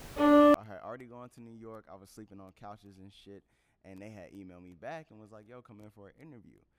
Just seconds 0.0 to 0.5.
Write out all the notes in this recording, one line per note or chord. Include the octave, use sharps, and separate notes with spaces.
D4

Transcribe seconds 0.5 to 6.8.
I had already gone to New York. I was sleeping on couches and shit. And they had emailed me back and was like, "Yo, come in for an interview."